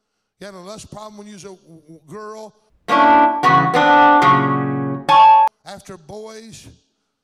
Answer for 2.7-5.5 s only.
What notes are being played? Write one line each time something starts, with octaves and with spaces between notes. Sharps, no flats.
A3 A#3 C#4 D4 E4
E2 G2 C#3 B3 F#4
B3 C4 D4
A#2 C#3 F#3 C#4
C#5 G#5 A5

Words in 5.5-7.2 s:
after boys.